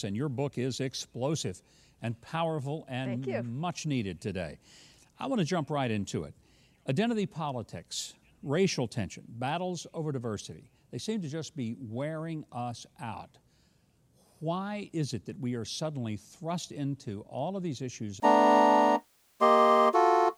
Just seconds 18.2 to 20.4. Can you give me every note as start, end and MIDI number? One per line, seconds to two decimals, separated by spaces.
18.23 18.95 57
18.23 18.95 59
18.23 18.95 62
18.23 18.95 82
19.41 19.89 58
19.41 19.89 67
19.41 19.89 75
19.41 19.89 84
19.94 20.28 65
19.94 20.28 66
19.94 20.28 69